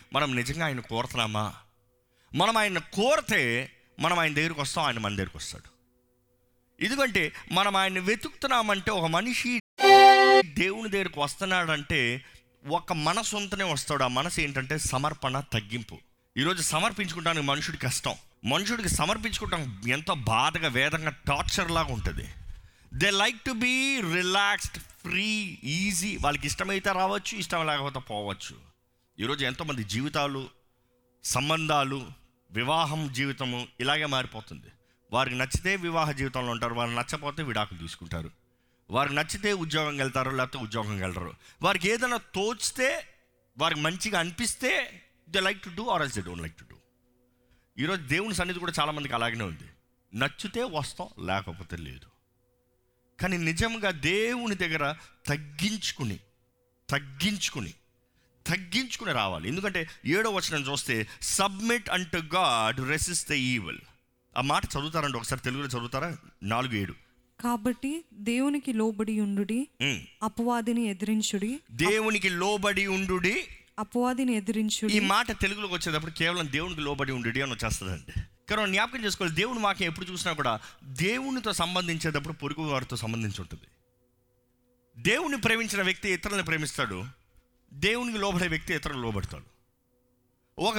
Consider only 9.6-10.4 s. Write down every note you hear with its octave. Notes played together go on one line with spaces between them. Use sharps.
C4 G4 G5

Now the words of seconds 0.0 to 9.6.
మనం నిజంగా ఆయన కోరుతున్నామా? మనం ఆయన కోరితే మనం ఆయన దగ్గరికి వస్తాం ఆయన మన దగ్గరికి వస్తాడు. ఎందుకంటే మనం ఆయన వెతుకుతున్నామంటే ఒక మనిషి